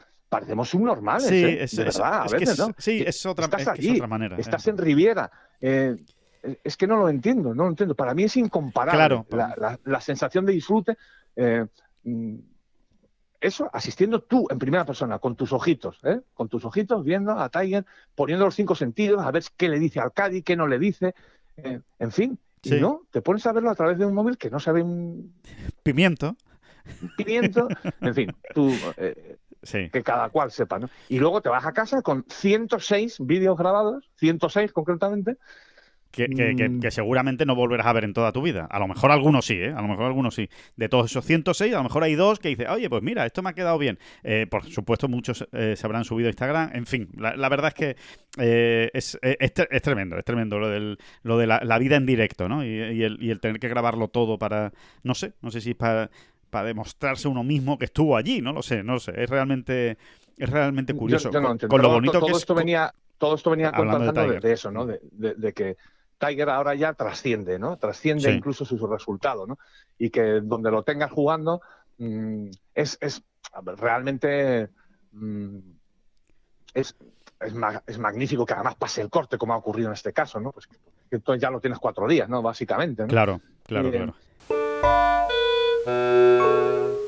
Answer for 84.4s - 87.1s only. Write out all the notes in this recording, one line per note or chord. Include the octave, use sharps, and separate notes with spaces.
D4 A4
G1 D4 D5 F5 B5
A#4 B4
B2
F#4
G#4 A4 C#6